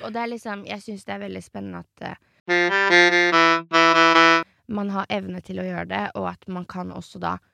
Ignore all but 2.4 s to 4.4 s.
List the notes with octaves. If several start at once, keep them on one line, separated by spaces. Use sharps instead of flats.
F3
G3
F3
F3
E3
E3
E3
E3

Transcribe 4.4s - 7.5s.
man har evne til å gjøre det, og at man kan også da